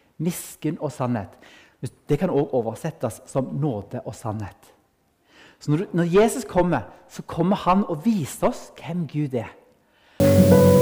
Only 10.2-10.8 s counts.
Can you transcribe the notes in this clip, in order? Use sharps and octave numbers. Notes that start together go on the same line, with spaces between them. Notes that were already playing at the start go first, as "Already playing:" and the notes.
Already playing: G2 D3 B3 C#5
F#1
B4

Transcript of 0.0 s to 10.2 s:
Miskunn og sannhet. Det kan også oversettes som nåde og sannhet. Så når, når, Jesus kommer, så kommer han og viser oss hvem Gud er.